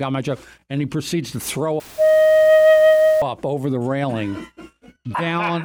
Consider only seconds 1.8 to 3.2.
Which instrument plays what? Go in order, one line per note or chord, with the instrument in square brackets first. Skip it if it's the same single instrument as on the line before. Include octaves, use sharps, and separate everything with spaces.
[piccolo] D#5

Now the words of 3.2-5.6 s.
up over the railing down